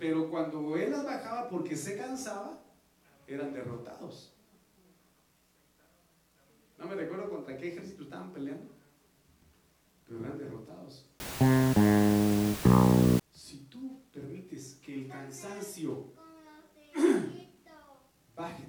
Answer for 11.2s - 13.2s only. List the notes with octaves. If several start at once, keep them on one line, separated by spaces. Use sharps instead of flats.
C3
G#2
B1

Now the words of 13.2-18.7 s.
Si tú permites que el cansancio baje